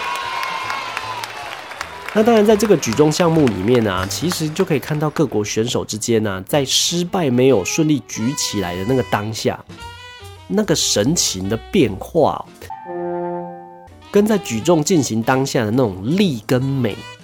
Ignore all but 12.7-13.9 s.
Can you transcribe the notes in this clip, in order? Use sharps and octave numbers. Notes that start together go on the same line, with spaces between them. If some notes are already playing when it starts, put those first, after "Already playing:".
Already playing: G5 A5
F3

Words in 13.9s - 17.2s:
跟在举重进行当下的那种力跟美。